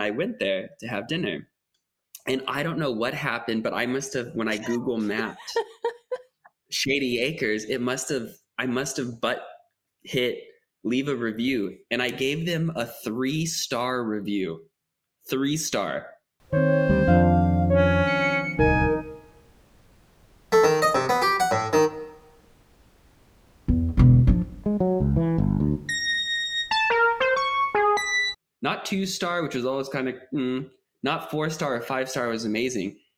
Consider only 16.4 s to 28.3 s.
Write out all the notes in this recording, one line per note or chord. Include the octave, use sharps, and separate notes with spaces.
D#3 C4 C5 C#5
D2 G3
F2 F3 D4 F5
C#4 C#5
C#7
D1 C2 D#4 A#4 G#5
A3
D#3
D#5
C3
B3
G4
F#5
A2
D#3
E2
E1 D3
F3 D4
G#3
F#3
C#2
E3
G1
D2
A#6
A5
A#4
C5
C#6
G#4
B6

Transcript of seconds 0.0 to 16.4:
I went there to have dinner. And I don't know what happened, but I must have, when I Google mapped Shady Acres, it must have, I must have but hit leave a review. And I gave them a three star review. Three star.